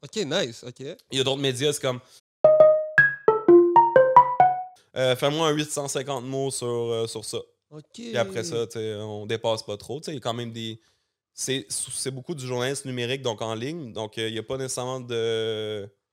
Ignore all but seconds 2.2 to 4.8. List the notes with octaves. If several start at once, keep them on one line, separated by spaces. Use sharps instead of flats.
D#5
D#5
G#6
A4
F4
A#5
C5
B5
F#5